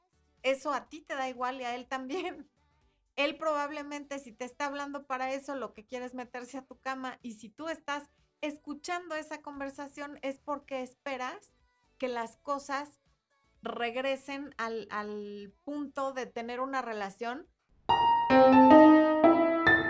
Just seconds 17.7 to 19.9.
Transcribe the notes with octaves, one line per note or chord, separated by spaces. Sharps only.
A#5
C4
A5
D#4
E4
A6